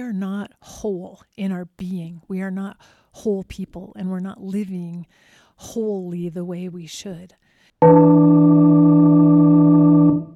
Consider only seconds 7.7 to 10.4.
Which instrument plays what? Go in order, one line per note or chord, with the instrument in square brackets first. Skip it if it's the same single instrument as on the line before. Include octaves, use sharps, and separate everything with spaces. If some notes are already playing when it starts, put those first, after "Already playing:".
[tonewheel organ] E3 D4